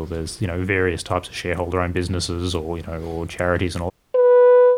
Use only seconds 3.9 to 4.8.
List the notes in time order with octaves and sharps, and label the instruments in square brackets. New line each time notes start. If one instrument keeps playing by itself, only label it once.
[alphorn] B4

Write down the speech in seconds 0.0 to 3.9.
there's you know various types of shareholder-owned businesses or you know or charities and all